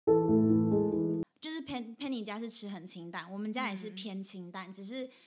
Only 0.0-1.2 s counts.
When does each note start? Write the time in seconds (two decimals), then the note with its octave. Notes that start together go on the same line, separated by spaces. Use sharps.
0.07 E3 A4
0.28 A2
0.50 E3
0.71 G#3
0.92 E3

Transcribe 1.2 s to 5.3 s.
就是 Pen Penny 家是吃很清淡，我们家也是偏清淡，嗯、只是